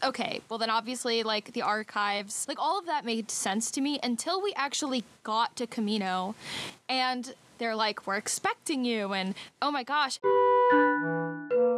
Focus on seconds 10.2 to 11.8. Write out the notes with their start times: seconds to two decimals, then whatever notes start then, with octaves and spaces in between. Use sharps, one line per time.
10.24 G4 B4
10.70 D4 F#6 A6
10.96 E3
11.51 A#3 B4